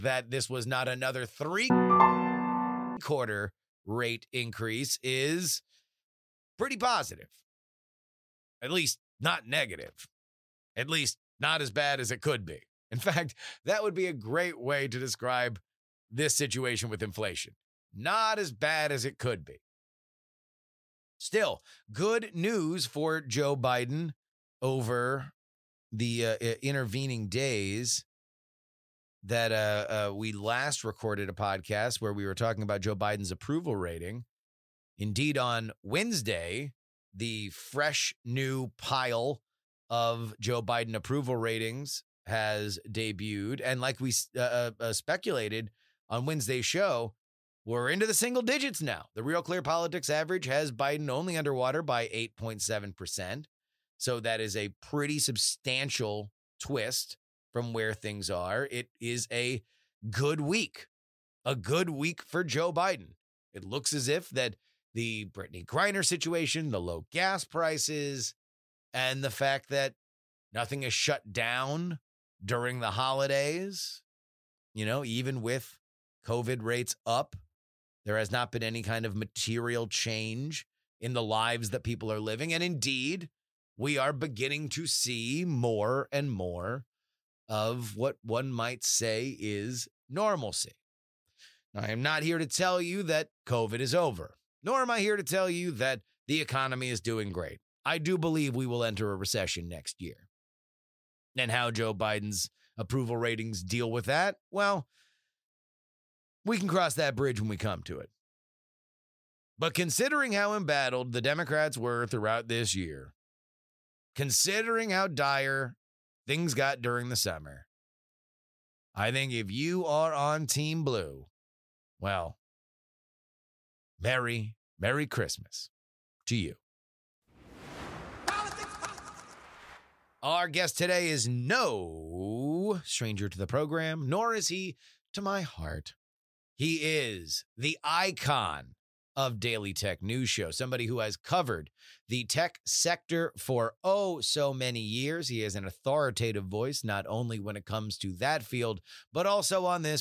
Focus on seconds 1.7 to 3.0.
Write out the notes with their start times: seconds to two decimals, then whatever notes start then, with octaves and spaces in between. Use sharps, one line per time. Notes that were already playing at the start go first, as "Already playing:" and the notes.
Already playing: B2 F#3 B3 A5
1.90 D6
2.00 A5 C6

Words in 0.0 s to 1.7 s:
that this was not another three